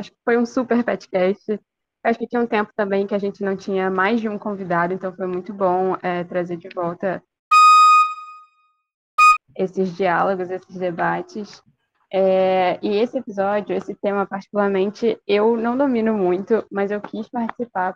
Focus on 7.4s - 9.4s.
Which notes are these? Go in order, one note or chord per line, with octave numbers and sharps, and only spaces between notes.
D#6
D#6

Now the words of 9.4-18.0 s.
esses diálogos, esses debates. É, e esse episódio, esse tema particularmente, eu não domino muito, mas eu quis participar